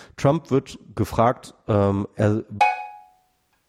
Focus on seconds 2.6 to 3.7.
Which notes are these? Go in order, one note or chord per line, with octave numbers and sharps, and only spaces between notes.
F#5 G#5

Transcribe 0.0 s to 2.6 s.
Trump wird gefragt, ähm, er,